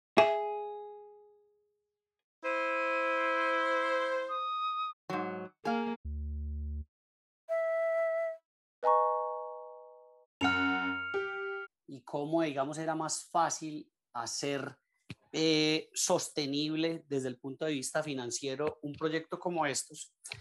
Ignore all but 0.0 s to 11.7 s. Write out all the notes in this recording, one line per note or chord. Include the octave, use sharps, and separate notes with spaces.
G#4 E5
E4 C5 D#7
D#6
G#2 F#3
A#3 G#4 F5
D2
E5
B4 D#5 G#5 A#5 C#6
F#2 F#5 F6 C#7 F7
G4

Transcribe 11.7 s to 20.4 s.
y cómo, digamos, era más fácil hacer eh, sostenible desde el punto de vista financiero un proyecto como estos